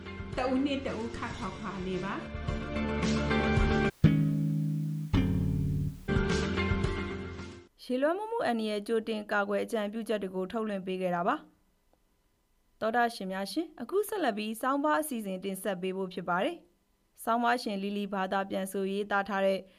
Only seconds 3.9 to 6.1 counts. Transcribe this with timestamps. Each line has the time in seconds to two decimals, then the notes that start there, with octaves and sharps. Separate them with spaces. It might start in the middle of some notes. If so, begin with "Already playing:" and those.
4.04 D#3 G#3 C4 C#4
5.13 D1 F#2 D3 C4